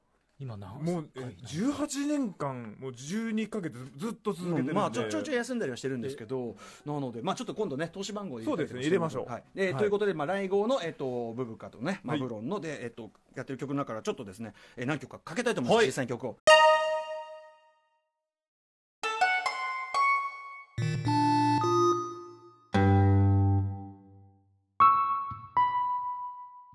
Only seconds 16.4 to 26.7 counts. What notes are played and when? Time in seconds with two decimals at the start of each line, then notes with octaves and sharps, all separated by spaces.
16.47 D#5 A#5
19.03 A4
19.21 F#5
19.46 C6
19.94 C#6
20.78 A#2 D#3
21.05 A#2 D4 A5
21.61 F4 D#6
22.74 G2
24.80 C#6 E6
25.57 B5